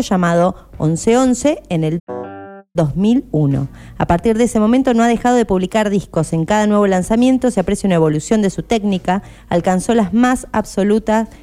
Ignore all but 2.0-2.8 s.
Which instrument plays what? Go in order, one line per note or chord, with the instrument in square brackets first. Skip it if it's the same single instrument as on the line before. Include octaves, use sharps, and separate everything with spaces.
[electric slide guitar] G2 [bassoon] B2
[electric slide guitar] G3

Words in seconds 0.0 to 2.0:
llamado 1111 en el